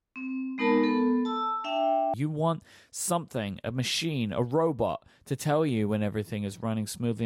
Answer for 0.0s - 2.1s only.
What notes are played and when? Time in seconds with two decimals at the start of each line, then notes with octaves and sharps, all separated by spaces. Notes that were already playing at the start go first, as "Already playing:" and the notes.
0.16 C4
0.58 G#3 B3 D#4 A#4 A5 B5
0.83 B3 A4
1.25 A5 E6
1.64 D4 E5 G5